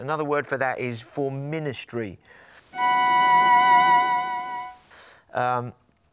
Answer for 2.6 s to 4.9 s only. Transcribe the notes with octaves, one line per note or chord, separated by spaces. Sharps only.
F#5 B5